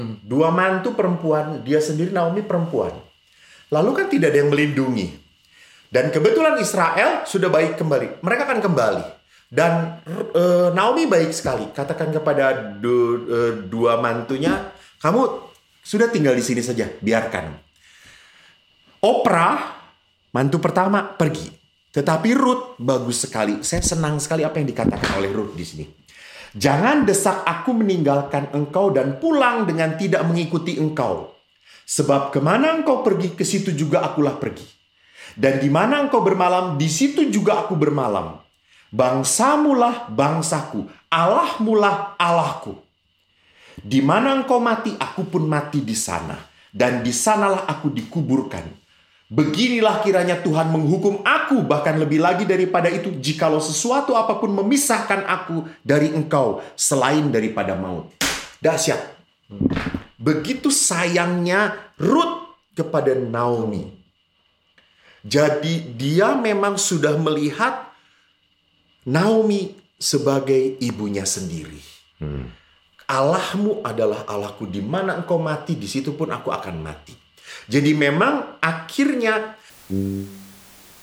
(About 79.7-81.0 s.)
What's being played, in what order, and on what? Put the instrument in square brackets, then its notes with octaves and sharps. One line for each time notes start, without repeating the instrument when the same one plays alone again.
[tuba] G2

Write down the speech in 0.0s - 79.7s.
Dua mantu perempuan, dia sendiri Naomi perempuan. Lalu kan tidak ada yang melindungi. Dan kebetulan Israel sudah baik kembali. Mereka akan kembali. Dan eh, Naomi baik sekali. Katakan kepada du- eh, dua mantunya, kamu sudah tinggal di sini saja, biarkan. Oprah, mantu pertama pergi. Tetapi Ruth bagus sekali. Saya senang sekali apa yang dikatakan oleh Ruth di sini. Jangan desak aku meninggalkan engkau dan pulang dengan tidak mengikuti engkau. Sebab ke mana engkau pergi, ke situ juga akulah pergi. Dan di mana engkau bermalam, di situ juga aku bermalam. Bangsamulah bangsaku, Allahmulah Allahku. Di mana engkau mati, aku pun mati di sana. Dan di sanalah aku dikuburkan. Beginilah kiranya Tuhan menghukum aku, bahkan lebih lagi daripada itu, jikalau sesuatu apa pun memisahkan aku dari engkau, selain daripada maut. Dahsyat. Begitu sayangnya Ruth kepada Naomi. Jadi dia memang sudah melihat Naomi sebagai ibunya sendiri. Allahmu adalah Allahku di mana engkau mati di situ pun aku akan mati. Jadi memang akhirnya